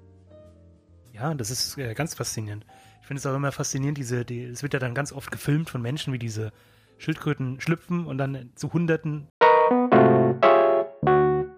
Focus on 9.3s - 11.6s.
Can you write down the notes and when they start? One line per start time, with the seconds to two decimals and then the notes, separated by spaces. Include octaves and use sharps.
9.41 A#4 B4 D#5 A#5 C#6
9.71 B3
9.92 G#2 C3 A3 F4 F#4
10.43 F4 G4 G#4 C#5 E5
11.03 D2 F#4